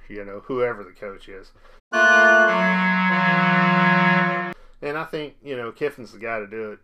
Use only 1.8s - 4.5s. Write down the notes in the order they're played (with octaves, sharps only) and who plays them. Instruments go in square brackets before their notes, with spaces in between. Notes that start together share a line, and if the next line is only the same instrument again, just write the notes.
[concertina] A3 A#3 F#6 [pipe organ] F4
[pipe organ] F#3 [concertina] C6
[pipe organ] E3 F#3 [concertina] F4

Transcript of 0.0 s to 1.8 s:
You know, whoever the coach is,